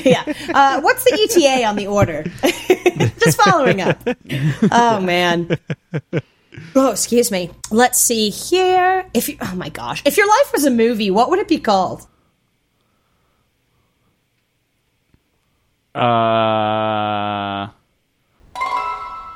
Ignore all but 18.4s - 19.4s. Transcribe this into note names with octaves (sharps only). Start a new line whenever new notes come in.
B5
C6
C#6
B5
E6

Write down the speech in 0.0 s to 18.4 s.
yeah. Uh, what's the ETA on the order? Just following up. Oh man. Oh, excuse me. Let's see here. If you, oh my gosh, if your life was a movie, what would it be called? Uh,